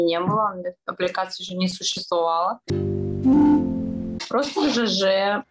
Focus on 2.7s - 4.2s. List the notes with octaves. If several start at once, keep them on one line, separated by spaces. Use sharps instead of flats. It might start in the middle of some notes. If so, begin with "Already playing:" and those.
Already playing: G1 G2 G3 F4
C4
F2 F3 A3 D4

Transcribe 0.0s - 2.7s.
не было, аппликации же не существовало.